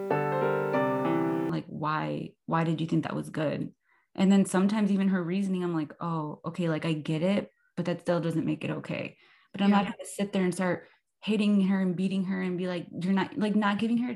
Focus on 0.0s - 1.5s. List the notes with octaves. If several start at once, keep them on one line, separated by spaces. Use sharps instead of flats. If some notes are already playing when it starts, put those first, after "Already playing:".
Already playing: G3
D3 A4
C5
G3 A#4
C3 D5
E3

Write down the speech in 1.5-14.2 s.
Like why why did you think that was good? And then sometimes even her reasoning i'm like oh okay like i get it but that still doesn't make it okay. But i'm not Yeah. going to sit there and start hating her and beating her and be like you're not like not giving her a